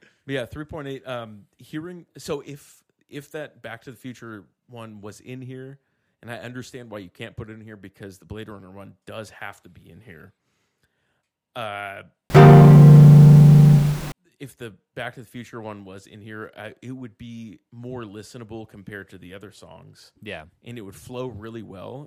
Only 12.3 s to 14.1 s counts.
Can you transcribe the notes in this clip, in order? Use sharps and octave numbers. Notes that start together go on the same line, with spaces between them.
D3 F3 G3 A#3 G4 F5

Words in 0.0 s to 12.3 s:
But yeah, three point eight. Um, hearing so if if that Back to the Future one was in here, and I understand why you can't put it in here because the Blade Runner one does have to be in here. Uh,